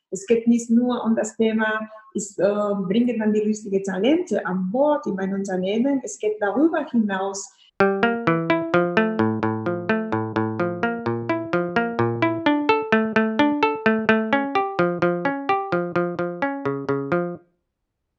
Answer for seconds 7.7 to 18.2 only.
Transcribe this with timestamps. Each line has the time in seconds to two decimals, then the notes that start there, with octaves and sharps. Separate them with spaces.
7.80 G3
8.03 A#3
8.27 E3
8.50 E4
8.74 F3
8.97 A3
9.19 A2
9.43 A2
9.66 F3
9.89 A3
10.12 A2
10.36 A2
10.60 F3
10.83 A#3
11.06 A#2
11.29 E4
11.53 F3
11.76 A#3
11.99 A#2
12.22 E4
12.46 D4
12.69 A4
12.92 A3
13.16 A3
13.39 D4
13.63 A4
13.86 A3
14.09 A3
14.33 C#4
14.55 G4
14.79 F3
15.02 F3
15.25 C#4
15.49 G4
15.72 F3
15.96 F3
16.19 F3
16.42 C#4
16.65 C#3
16.89 C#3
17.12 F3